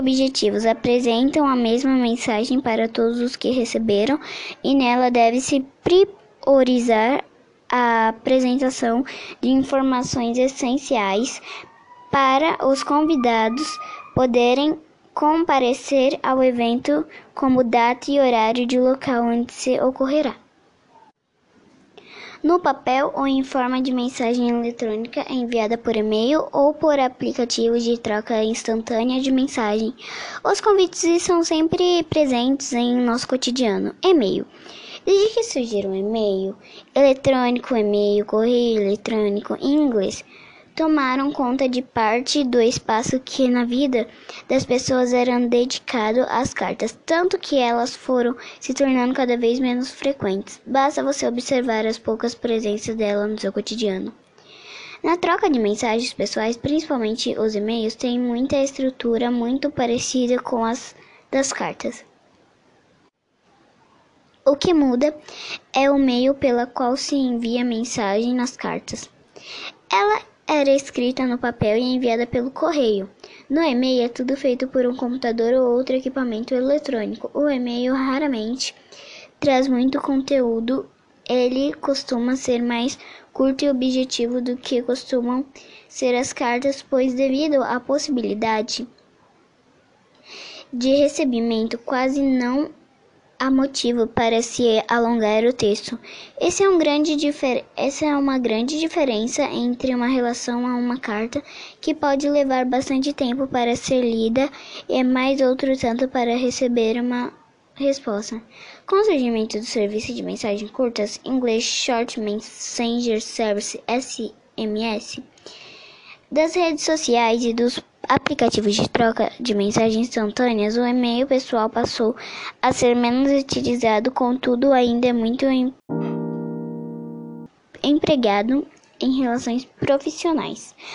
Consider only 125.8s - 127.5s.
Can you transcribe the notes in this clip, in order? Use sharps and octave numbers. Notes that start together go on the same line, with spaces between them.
E3 A#3 D4 G4 A#4